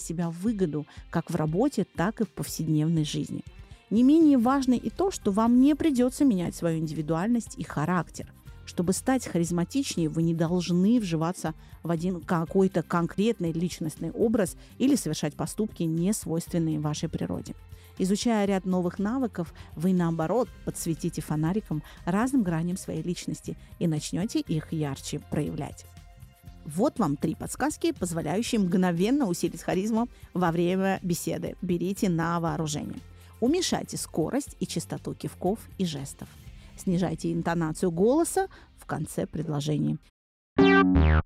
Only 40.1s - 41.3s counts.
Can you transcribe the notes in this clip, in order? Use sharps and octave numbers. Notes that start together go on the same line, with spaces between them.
F#3 C#4 G4
D#2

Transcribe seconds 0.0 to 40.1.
себя выгоду как в работе, так и в повседневной жизни. Не менее важно и то, что вам не придется менять свою индивидуальность и характер– чтобы стать харизматичнее, вы не должны вживаться в один какой-то конкретный личностный образ или совершать поступки, не свойственные вашей природе. Изучая ряд новых навыков, вы наоборот подсветите фонариком разным граням своей личности и начнете их ярче проявлять. Вот вам три подсказки, позволяющие мгновенно усилить харизму во время беседы. Берите на вооружение. Уменьшайте скорость и частоту кивков и жестов– снижайте интонацию голоса в конце предложений.